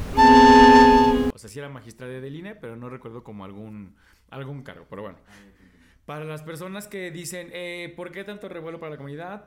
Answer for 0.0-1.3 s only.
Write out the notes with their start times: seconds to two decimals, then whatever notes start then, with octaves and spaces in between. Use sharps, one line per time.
0.17 B3 C4 G#4 A5